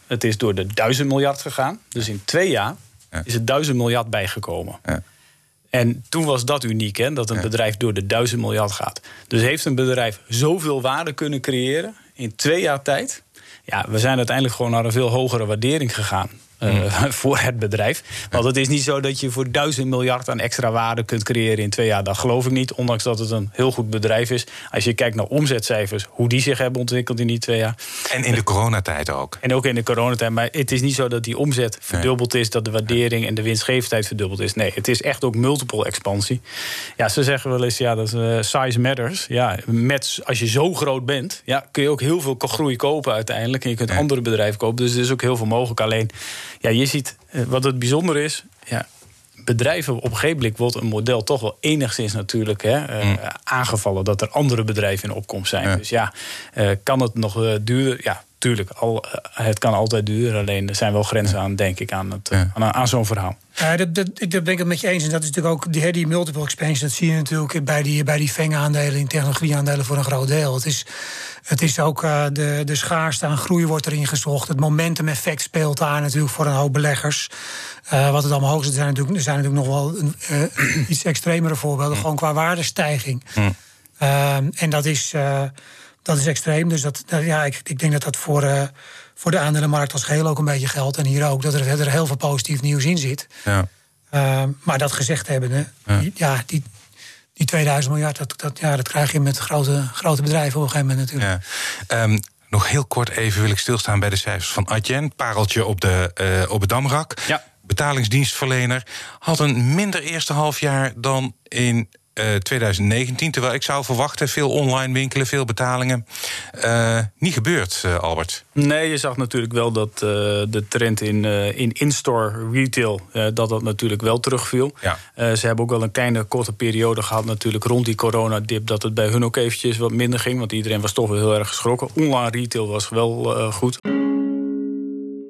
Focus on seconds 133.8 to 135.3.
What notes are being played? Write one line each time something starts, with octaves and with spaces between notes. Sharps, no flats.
G#3 C#4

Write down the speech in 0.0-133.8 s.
het is door de 1000 miljard gegaan. Dus in twee jaar is het 1000 miljard bijgekomen. Ja. En toen was dat uniek, hè, dat een bedrijf door de duizend miljard gaat. Dus heeft een bedrijf zoveel waarde kunnen creëren in twee jaar tijd? Ja, we zijn uiteindelijk gewoon naar een veel hogere waardering gegaan. Uh, voor het bedrijf. Want het is niet zo dat je voor duizend miljard aan extra waarde kunt creëren in twee jaar. Dat geloof ik niet, ondanks dat het een heel goed bedrijf is. Als je kijkt naar omzetcijfers, hoe die zich hebben ontwikkeld in die twee jaar. En in de coronatijd ook. En ook in de coronatijd. Maar het is niet zo dat die omzet verdubbeld is, dat de waardering en de winstgevendheid verdubbeld is. Nee, het is echt ook multiple expansie. Ja, ze zeggen wel eens, ja, dat uh, size matters. Ja, met, als je zo groot bent, ja, kun je ook heel veel groei kopen uiteindelijk. En je kunt andere bedrijven kopen. Dus er is ook heel veel mogelijk. Alleen ja, je ziet eh, wat het bijzonder is. Ja, bedrijven op een gegeven moment wordt een model toch wel enigszins natuurlijk hè, eh, mm. aangevallen dat er andere bedrijven in opkomst zijn. Dus ja, uh, kan het nog duren? Ja, tuurlijk. Al, het kan altijd duren. Alleen er zijn wel grenzen aan, denk ik, aan, het, aan, aan zo'n verhaal. Ja, dat, dat, dat ben ik het met je eens. En dat is natuurlijk ook die, die multiple expansion. Dat zie je natuurlijk bij die, bij die FENG-aandelen, in technologie-aandelen voor een groot deel. Het is, het is ook uh, de, de schaarste aan groei wordt erin gezocht. Het momentum-effect speelt daar natuurlijk voor een hoop beleggers. Uh, wat het allemaal hoog is, er zijn natuurlijk, er zijn natuurlijk nog wel uh, iets extremere voorbeelden. Gewoon qua waardestijging. Mm. en dat is dat is extreem. Dus dat, ja, ik, ik denk dat dat voor, uh, voor de aandelenmarkt als geheel ook een beetje geldt. En hier ook, dat er, er heel veel positief nieuws in zit. Ja. Uh, maar dat gezegd hebben, ja. Die, ja, die, die 2000 miljard, dat, dat, ja, dat krijg je met grote, grote bedrijven op een gegeven moment natuurlijk. Ja. Um, nog heel kort even wil ik stilstaan bij de cijfers van Adyen. Pareltje op, de, uh, op het Damrak. Ja. Betalingsdienstverlener. Had een minder eerste halfjaar dan in 2019. Eh, terwijl ik zou verwachten, veel online winkelen, veel betalingen. Uh, niet gebeurd, uh, Albert. Nee, je zag natuurlijk wel dat de trend in, in in-store retail... dat dat natuurlijk wel terugviel. Ja. ze hebben ook wel een kleine korte periode gehad natuurlijk rond die coronadip... dat het bij hun ook eventjes wat minder ging. Want iedereen was toch wel heel erg geschrokken. Online retail was wel goed.